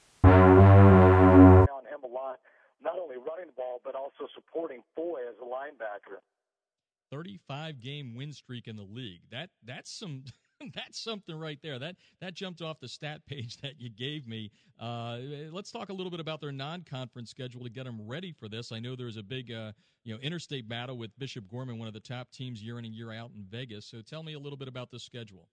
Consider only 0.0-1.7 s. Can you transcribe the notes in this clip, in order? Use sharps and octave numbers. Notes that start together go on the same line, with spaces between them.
F#2
G2
F#2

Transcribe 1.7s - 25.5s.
on him a lot, not only running the ball but also supporting Foy as a linebacker. 35 game win streak in the league. That that's some that's something right there. That that jumped off the stat page that you gave me. Uh, let's talk a little bit about their non-conference schedule to get them ready for this. I know there's a big uh, you know interstate battle with Bishop Gorman, one of the top teams year in and year out in Vegas. So tell me a little bit about the schedule.